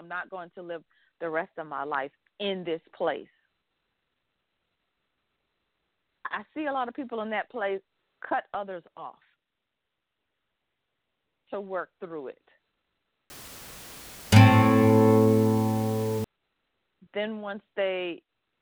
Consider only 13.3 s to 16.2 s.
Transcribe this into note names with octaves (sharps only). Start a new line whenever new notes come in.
A2 C4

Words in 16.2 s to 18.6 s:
Then once they